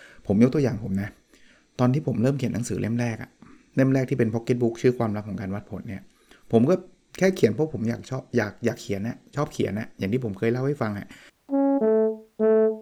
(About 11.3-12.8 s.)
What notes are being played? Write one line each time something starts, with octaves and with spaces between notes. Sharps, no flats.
C#4
A3
A3